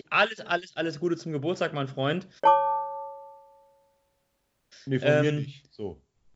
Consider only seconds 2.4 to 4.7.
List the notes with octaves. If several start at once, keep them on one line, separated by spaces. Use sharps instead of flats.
C#5 A5 D6